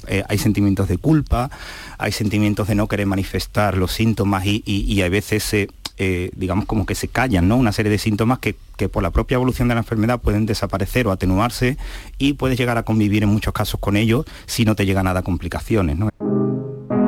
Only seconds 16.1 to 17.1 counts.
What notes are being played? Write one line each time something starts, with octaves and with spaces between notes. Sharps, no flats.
C3 D#3 G#3
B2 G#3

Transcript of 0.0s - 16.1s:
hay sentimientos de culpa, hay sentimientos de no querer manifestar los síntomas y, y a veces se eh, digamos, como que se callan, ¿no? Una serie de síntomas que, por la propia evolución de la enfermedad pueden desaparecer o atenuarse y puedes llegar a convivir en muchos casos con ellos si no te llega nada a complicaciones, ¿no?